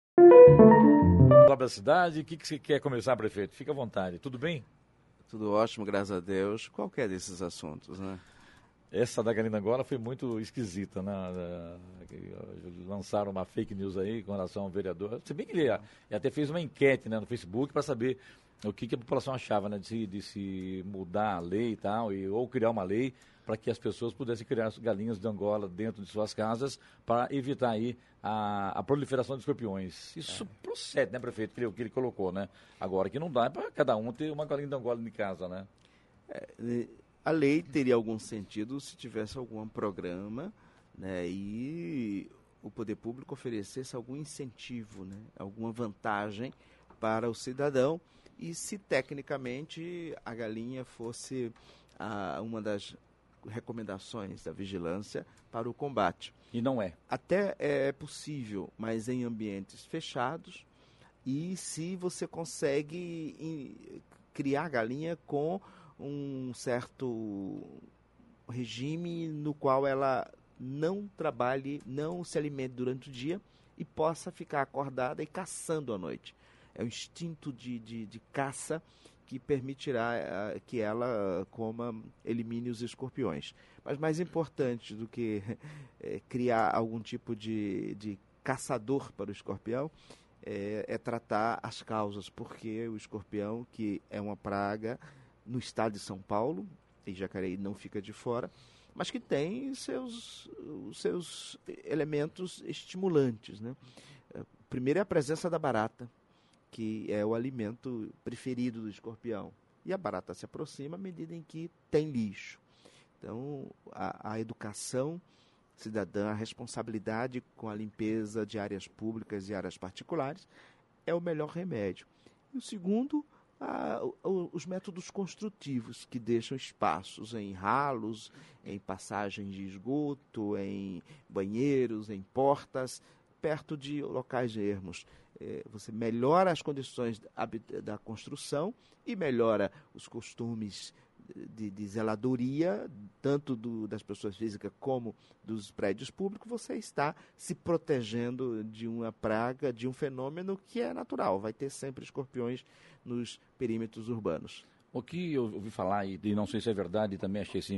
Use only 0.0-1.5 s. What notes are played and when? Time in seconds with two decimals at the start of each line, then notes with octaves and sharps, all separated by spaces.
0.18 F4
0.31 B4
0.47 D2
0.59 A3
0.71 A#5
0.83 D4
1.02 F2
1.20 C3
1.31 D5